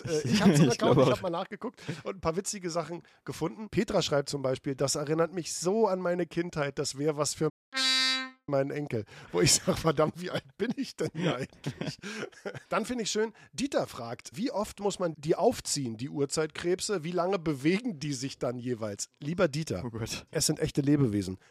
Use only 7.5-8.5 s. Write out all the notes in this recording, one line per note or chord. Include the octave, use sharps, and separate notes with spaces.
C4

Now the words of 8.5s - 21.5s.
meinen Enkel. Wo ich sage, verdammt, wie alt bin ich denn hier eigentlich? Dann finde ich schön, Dieter fragt, wie oft muss man die aufziehen, die Urzeitkrebse? Wie lange bewegen die sich dann jeweils? Lieber Dieter, Oh es sind echte Lebewesen.